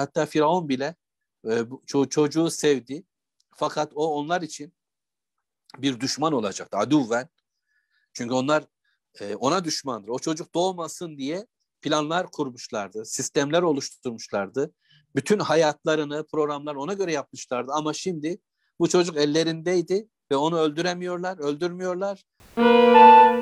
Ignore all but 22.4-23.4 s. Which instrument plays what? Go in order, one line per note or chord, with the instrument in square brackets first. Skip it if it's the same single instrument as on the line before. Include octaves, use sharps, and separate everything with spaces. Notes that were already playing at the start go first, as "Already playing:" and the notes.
[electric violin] A#3 B4
[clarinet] A5